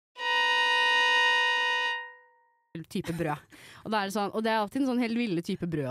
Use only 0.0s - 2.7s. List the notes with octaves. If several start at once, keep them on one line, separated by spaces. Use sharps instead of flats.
B4 A#5